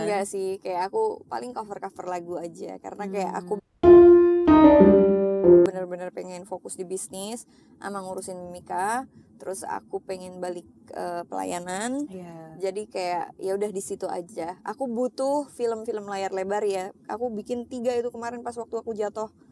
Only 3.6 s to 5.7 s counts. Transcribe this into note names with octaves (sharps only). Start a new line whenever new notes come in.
F4
D#4
D4
G3
F3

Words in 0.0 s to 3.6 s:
enggak sih, kayak aku paling cover-cover lagu aja karena kayak aku Hmm.